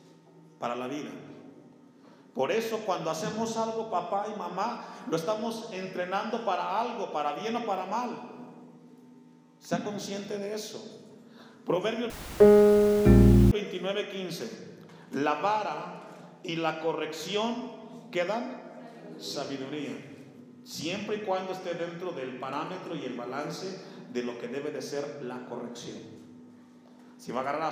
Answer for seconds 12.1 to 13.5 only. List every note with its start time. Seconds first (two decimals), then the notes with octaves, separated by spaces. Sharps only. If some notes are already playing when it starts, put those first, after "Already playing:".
12.40 G#3
13.05 A#1 A#2 G3 C4 F4